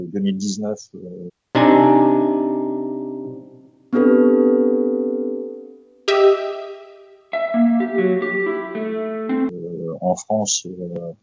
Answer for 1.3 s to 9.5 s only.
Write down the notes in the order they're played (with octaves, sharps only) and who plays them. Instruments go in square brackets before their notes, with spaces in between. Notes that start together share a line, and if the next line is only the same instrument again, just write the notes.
[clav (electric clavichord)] C3 D4 D#4 G#5
[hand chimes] B3 C4 D4 G4 A4 B4
[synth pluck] G4 D#5 E5
[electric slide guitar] E5
A#3
G4
F#3
G4
E4
A3
C4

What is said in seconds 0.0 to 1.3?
2019